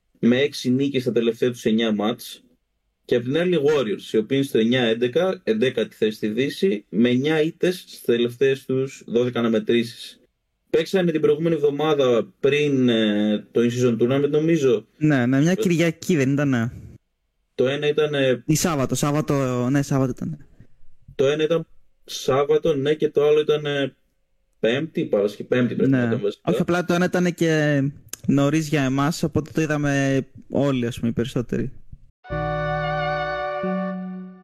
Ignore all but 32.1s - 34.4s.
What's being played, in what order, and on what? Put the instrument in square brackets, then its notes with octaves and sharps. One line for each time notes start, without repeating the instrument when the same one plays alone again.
[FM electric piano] A#1 D#3 [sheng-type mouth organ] F#4 D5 [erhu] F#5
[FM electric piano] F#3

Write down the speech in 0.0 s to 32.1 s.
με 6 νίκες στα τελευταία τους 9 μάτς. Και απ' την άλλη οι Warriors, οι οποίοι είναι στο 9-11, 11η θέση στη Δύση, με 9 ήττες στις τελευταίες τους 12 αναμετρήσεις. Παίξανε την προηγούμενη εβδομάδα πριν ε, το in-season tournament νομίζω. Ναι, ναι, μια Κυριακή δεν ήταν. Το ένα ήταν, ε, Ή Σάββατο, Σάββατο, ναι, Σάββατο ήταν. το ένα ήταν Σάββατο, ναι, και το άλλο ήταν ε, Πέμπτη, Παρασκευή, Πέμπτη πρέπει να Ναι. ήταν βασικά. Όχι, απλά το ένα ήταν και νωρίς για εμάς, οπότε το είδαμε όλοι, ας πούμε, οι περισσότεροι.